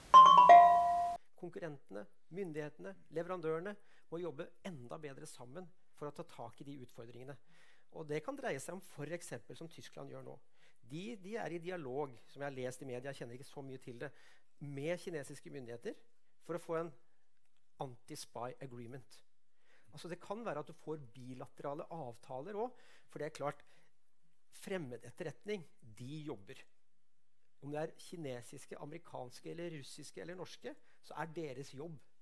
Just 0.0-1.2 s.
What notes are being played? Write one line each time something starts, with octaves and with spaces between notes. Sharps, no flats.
C6
C#6
B5
F5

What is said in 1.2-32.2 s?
Konkurrentene, myndighetene, leverandørene må jobbe enda bedre sammen for å ta tak i de utfordringene. Og Det kan dreie seg om f.eks. som Tyskland gjør nå. De, de, er i dialog som jeg har lest i media, jeg kjenner ikke så mye til det, med kinesiske myndigheter for å få en anti-spy agreement. Altså Det kan være at du får bilaterale avtaler òg. For det er klart, fremmed etterretning, de jobber. Om det er kinesiske, amerikanske, eller russiske eller norske, så er deres jobb